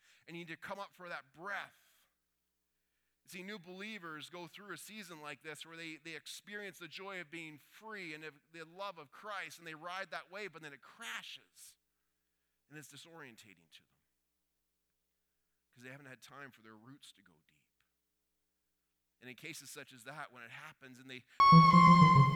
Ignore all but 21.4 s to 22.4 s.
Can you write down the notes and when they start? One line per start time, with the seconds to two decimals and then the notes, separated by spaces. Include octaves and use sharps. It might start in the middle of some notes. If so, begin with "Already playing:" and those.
Already playing: C#6
21.52 E3
21.73 F3 C6
21.87 F3
22.01 D#3
22.15 C#3